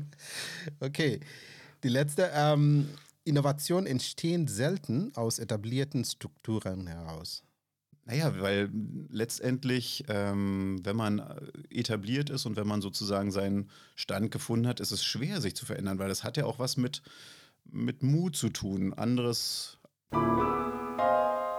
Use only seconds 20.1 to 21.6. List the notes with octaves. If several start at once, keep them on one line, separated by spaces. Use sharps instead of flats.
D#1 A#2 E4 B5 D6
B3 G#4 D6 E6
C5 D#5 F5 G#5 C6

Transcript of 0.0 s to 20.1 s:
Okay, die letzte. Ähm, Innovationen entstehen selten aus etablierten Strukturen heraus. Naja, weil letztendlich, ähm, wenn man etabliert ist und wenn man sozusagen seinen Stand gefunden hat, ist es schwer, sich zu verändern, weil das hat ja auch was mit, mit Mut zu tun, anderes